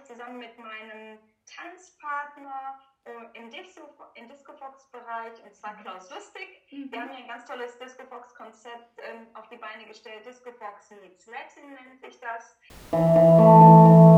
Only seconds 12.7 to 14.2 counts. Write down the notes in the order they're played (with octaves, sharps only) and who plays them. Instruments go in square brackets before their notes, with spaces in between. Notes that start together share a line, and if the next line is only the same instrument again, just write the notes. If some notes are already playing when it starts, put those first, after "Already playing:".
[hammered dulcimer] E3
E3
A3
E3
E3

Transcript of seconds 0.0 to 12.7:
zusammen mit meinem Tanzpartner äh, im, Disco, im Discofox-Bereich, und zwar mhm. Klaus Lustig. Mhm. Wir haben hier ein ganz tolles Discofox-Konzept ähm, auf die Beine gestellt. Discofox meets Latin nennt sich das.